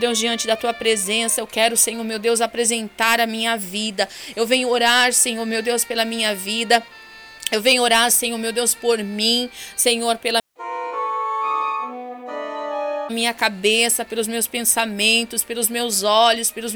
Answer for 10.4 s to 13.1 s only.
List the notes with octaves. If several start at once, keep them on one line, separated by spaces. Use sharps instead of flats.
F4 A#4 B4
A4 C#5
D6 D#6
B3
A3 D4 D5 D#5 B5
G#5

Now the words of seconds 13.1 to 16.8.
minha cabeça, pelos meus pensamentos, pelos meus olhos, pelos